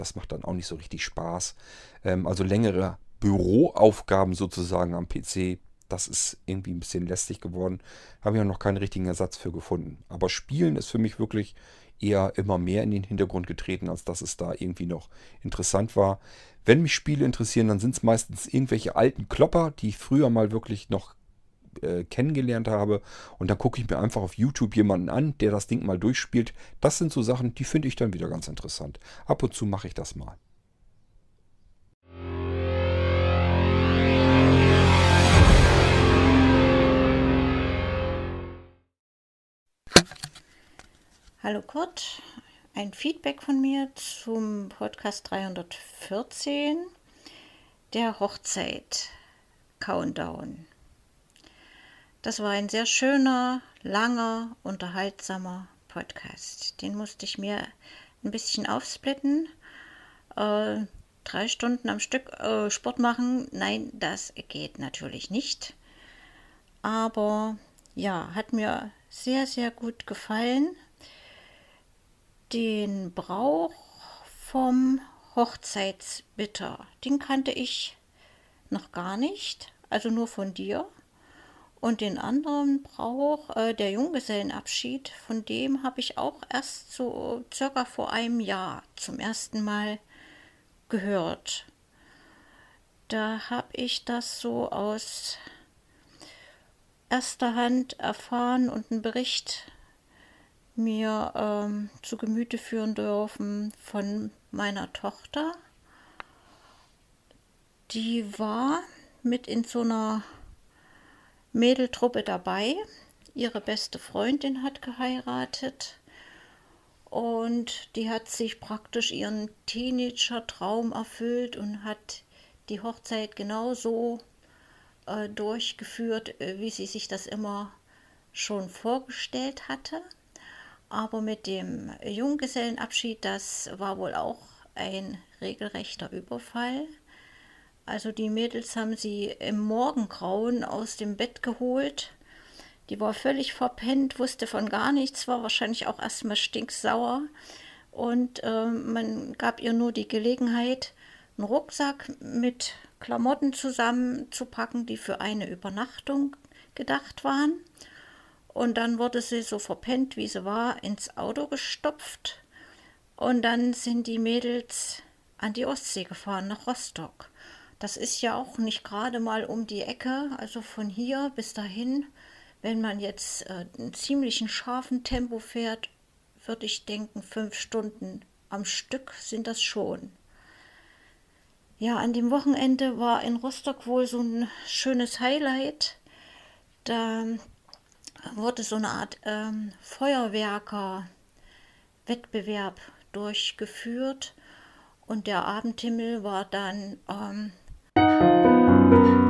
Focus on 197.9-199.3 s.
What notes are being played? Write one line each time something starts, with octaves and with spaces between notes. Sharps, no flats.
D#4 F#5
F3
B3
F#2
B3 A#4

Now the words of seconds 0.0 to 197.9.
Das macht dann auch nicht so richtig Spaß. Ähm, also längere Büroaufgaben sozusagen am PC. Das ist irgendwie ein bisschen lästig geworden. Habe ich auch noch keinen richtigen Ersatz für gefunden. Aber Spielen ist für mich wirklich eher immer mehr in den Hintergrund getreten, als dass es da irgendwie noch interessant war. Wenn mich Spiele interessieren, dann sind es meistens irgendwelche alten Klopper, die ich früher mal wirklich noch äh, kennengelernt habe. Und dann gucke ich mir einfach auf YouTube jemanden an, der das Ding mal durchspielt. Das sind so Sachen, die finde ich dann wieder ganz interessant. Ab und zu mache ich das mal. Hallo Kurt, ein Feedback von mir zum Podcast 314. der Hochzeit Countdown. Das war ein sehr schöner, langer, unterhaltsamer Podcast. Den musste ich mir ein bisschen aufsplitten. Äh, drei Stunden am Stück äh, Sport machen, nein, das geht natürlich nicht. Aber ja, hat mir sehr, sehr gut gefallen. Den Brauch vom Hochzeitsbitter, den kannte ich noch gar nicht, also nur von dir. Und den anderen Brauch, äh, der Junggesellenabschied, von dem habe ich auch erst so circa vor einem Jahr zum ersten Mal gehört. Da habe ich das so aus erster Hand erfahren und einen Bericht mir ähm, zu Gemüte führen dürfen von meiner Tochter. Die war mit in so einer Mädeltruppe dabei. Ihre beste Freundin hat geheiratet und die hat sich praktisch ihren Teenager-Traum erfüllt und hat die Hochzeit genauso äh, durchgeführt, äh, wie sie sich das immer schon vorgestellt hatte. Aber mit dem Junggesellenabschied, das war wohl auch ein regelrechter Überfall. Also die Mädels haben sie im Morgengrauen aus dem Bett geholt. Die war völlig verpennt, wusste von gar nichts, war wahrscheinlich auch erstmal stinksauer. Und äh, man gab ihr nur die Gelegenheit, einen Rucksack mit Klamotten zusammenzupacken, die für eine Übernachtung gedacht waren. Und dann wurde sie so verpennt, wie sie war, ins Auto gestopft. Und dann sind die Mädels an die Ostsee gefahren, nach Rostock. Das ist ja auch nicht gerade mal um die Ecke, also von hier bis dahin. Wenn man jetzt äh, einen ziemlichen scharfen Tempo fährt, würde ich denken, fünf Stunden am Stück sind das schon. Ja, an dem Wochenende war in Rostock wohl so ein schönes Highlight. Da wurde so eine Art ähm, Feuerwerker-Wettbewerb durchgeführt und der Abendhimmel war dann ähm,